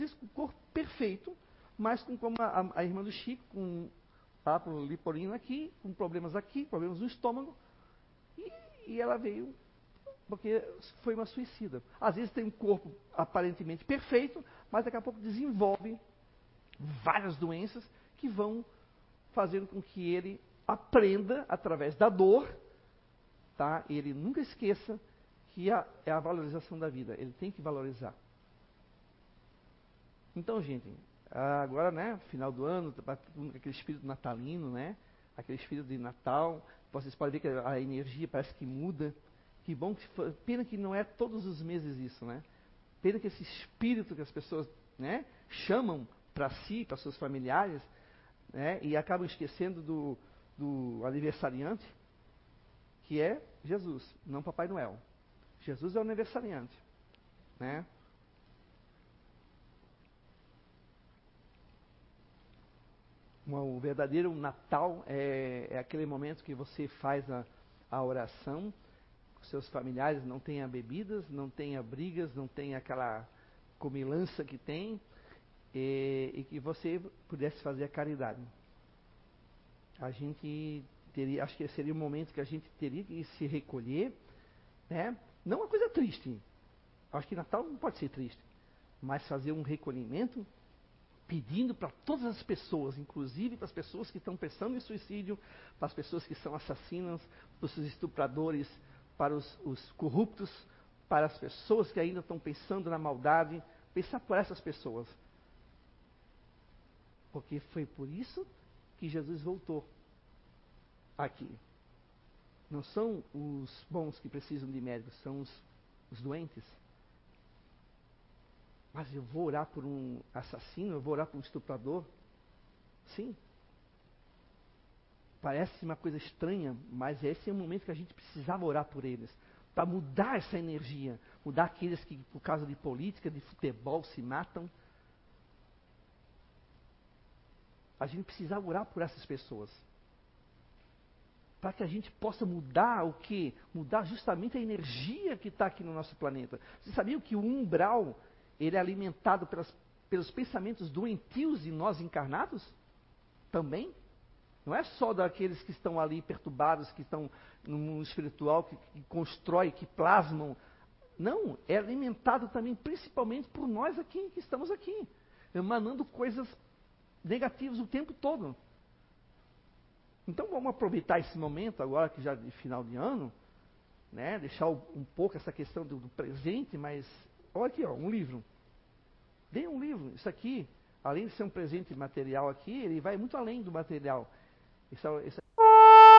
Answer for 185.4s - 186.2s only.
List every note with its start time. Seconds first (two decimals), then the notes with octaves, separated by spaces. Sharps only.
185.61 A4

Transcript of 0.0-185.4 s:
vezes com o corpo perfeito, mas com como a, a irmã do Chico, com papo liporino aqui, com problemas aqui, problemas no estômago, e, e ela veio porque foi uma suicida. Às vezes tem um corpo aparentemente perfeito, mas daqui a pouco desenvolve várias doenças que vão fazendo com que ele aprenda através da dor, tá? Ele nunca esqueça que a, é a valorização da vida. Ele tem que valorizar. Então, gente, agora, né, final do ano, tá aquele espírito natalino, né? Aquele espírito de Natal. Vocês podem ver que a energia parece que muda. Que bom que foi, pena que não é todos os meses isso, né? Pena que esse espírito que as pessoas, né, chamam para si, para seus familiares, né, e acabam esquecendo do, do aniversariante, que é Jesus, não Papai Noel. Jesus é o aniversariante, né? O verdadeiro Natal é, é aquele momento que você faz a, a oração seus familiares não tenha bebidas, não tenha brigas, não tenha aquela comilança que tem, e, e, que você pudesse fazer a caridade. A gente teria, acho que seria um momento que a gente teria que se recolher, né? Não uma coisa triste. Acho que Natal não pode ser triste, mas fazer um recolhimento pedindo para todas as pessoas, inclusive para as pessoas que estão pensando em suicídio, para as pessoas que são assassinas, para os estupradores, para os, os corruptos, para as pessoas que ainda estão pensando na maldade, pensar por essas pessoas. Porque foi por isso que Jesus voltou aqui. Não são os bons que precisam de médicos, são os, os doentes. Mas eu vou orar por um assassino, eu vou orar por um estuprador? Sim. Parece uma coisa estranha, mas esse é o momento que a gente precisava orar por eles. Para mudar essa energia. Mudar aqueles que, por causa de política, de futebol, se matam. A gente precisava orar por essas pessoas. Para que a gente possa mudar o que? Mudar justamente a energia que está aqui no nosso planeta. Vocês sabiam que o umbral ele é alimentado pelas, pelos pensamentos doentios de nós encarnados? Também? Não é só daqueles que estão ali perturbados, que estão no mundo espiritual, que, que constrói, que plasmam. Não, é alimentado também principalmente por nós aqui, que estamos aqui, emanando coisas negativas o tempo todo. Então vamos aproveitar esse momento agora que já de final de ano, né, deixar um pouco essa questão do, do presente, mas olha aqui, ó, um livro. Dê um livro. Isso aqui, além de ser um presente material aqui, ele vai muito além do material. Isso, isso